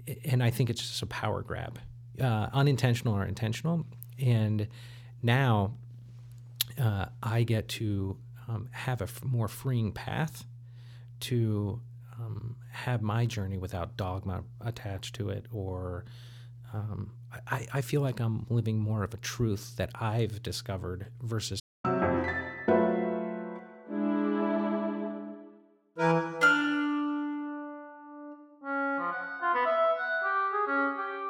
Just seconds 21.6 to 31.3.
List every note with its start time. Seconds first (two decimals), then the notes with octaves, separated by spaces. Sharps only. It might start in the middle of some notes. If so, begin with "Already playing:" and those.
21.84 C3 F#3 E6
22.02 F2
22.24 A6 B6
22.68 F#3 A3 F4 B4 C5 E5
23.89 G#3 D4 E4
25.98 E3 E4 A#4 B4
26.41 D4 F6
28.63 C#4
28.99 F3
29.11 F#5
29.41 F4
29.54 B3
29.65 E5
29.98 F#5
30.24 G4
30.52 G#4
30.67 C#4
30.97 G4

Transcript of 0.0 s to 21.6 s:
and I think it's just a power grab, uh, unintentional or intentional. And now uh, I get to um, have a f- more freeing path to um, have my journey without dogma attached to it or um, I, I, feel like I'm living more of a truth that I've discovered versus